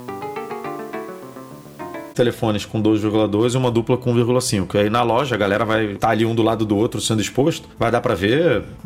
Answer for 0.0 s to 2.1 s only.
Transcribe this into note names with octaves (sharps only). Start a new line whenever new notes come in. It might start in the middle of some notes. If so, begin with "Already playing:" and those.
Already playing: B2
G2 G4
D3 G#4
A#3 G4 A4
A#3 F#4 G#4
D3 F4 G4
A3
A3 E4 F#4
F#3
C3
C3
D2
D2
F#2 D#4 F4
D3 D4 E4